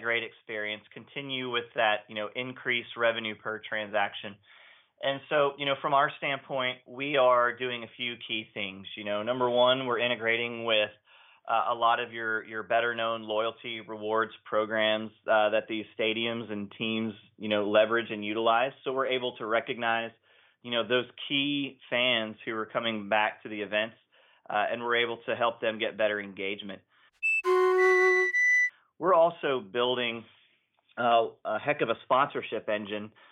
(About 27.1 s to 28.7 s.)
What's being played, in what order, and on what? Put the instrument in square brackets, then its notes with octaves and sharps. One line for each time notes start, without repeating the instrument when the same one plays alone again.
[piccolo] E7
[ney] F#4 [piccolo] C6
[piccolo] B6
B6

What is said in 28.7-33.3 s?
We're also building uh, a heck of a sponsorship engine